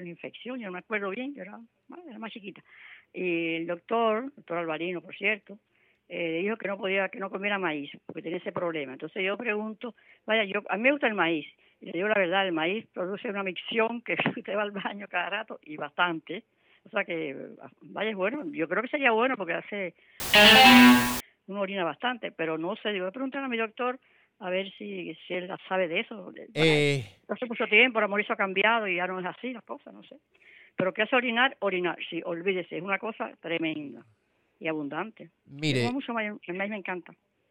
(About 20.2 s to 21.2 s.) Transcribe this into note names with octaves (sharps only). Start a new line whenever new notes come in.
G#3
A3
C4
B2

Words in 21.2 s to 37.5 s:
una orina bastante, pero no sé, digo, voy a preguntar a mi doctor a ver si, si él sabe de eso. Eh, Hace mucho tiempo, el amor eso ha cambiado y ya no es así las cosas, no sé. Pero que hace orinar, orinar, sí, olvídese, es una cosa tremenda y abundante. mire, mucho maíz, el maíz me encanta.